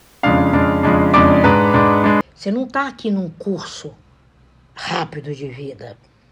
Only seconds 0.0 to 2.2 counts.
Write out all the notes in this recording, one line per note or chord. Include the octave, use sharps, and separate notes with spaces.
F2 C#3 G#3 D4 F5 F6
F2 C#3 G#3 D4
F2 C#3 G#3 D4
F2 C#3 G#3 D4 D5 D6
G#2 G#3 D4 B4 B5
G#2 G#3 D4
G#3 D4